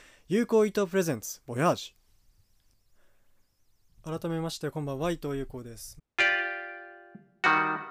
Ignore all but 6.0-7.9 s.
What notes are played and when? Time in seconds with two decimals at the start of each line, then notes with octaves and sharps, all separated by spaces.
6.19 F4 G4 D5
7.44 D#3 G3 F#4